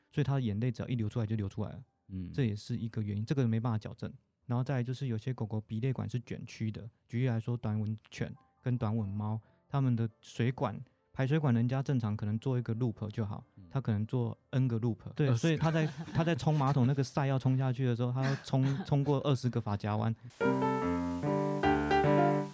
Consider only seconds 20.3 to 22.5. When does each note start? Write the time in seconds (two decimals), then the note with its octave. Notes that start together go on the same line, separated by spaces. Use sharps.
20.41 C3 G3 A#4
20.62 A4
20.82 F2
21.23 D3 G3
21.63 D2 G4
21.91 G4
22.04 D3 G3
22.18 F4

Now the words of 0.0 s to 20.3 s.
所以它的眼泪只要一流出来就流出来了。嗯，这也是一个原因，这个没办法矫正。然后再来就是有些狗狗鼻泪管是卷曲的，举例来说，短吻犬跟短吻猫，它们的水管。排水管人家正常可能做一个 loop 就好，它可能做 n 个 loop，对，所以它在它在冲马桶那个塞要冲下去的时候，它要冲冲过二十个发夹弯，